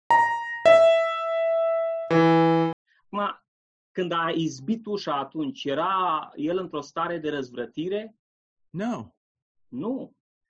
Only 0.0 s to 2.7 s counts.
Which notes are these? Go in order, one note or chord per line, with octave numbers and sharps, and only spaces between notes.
A#5
E5
E3